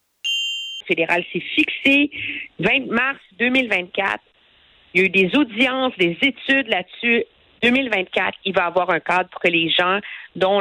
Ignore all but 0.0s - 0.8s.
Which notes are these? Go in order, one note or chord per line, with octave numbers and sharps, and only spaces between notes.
F7 G7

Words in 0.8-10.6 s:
fédéral. C'est fixé 20 mars 2024. Il y a eu des audiences, des études là-dessus. 2024, il va y avoir un cadre pour que les gens dont